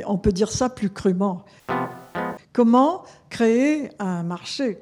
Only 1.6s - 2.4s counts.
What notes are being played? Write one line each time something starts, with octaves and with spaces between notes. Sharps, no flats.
C3 F3 B3
F3 G#3 B3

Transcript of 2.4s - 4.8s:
Comment créer un marché?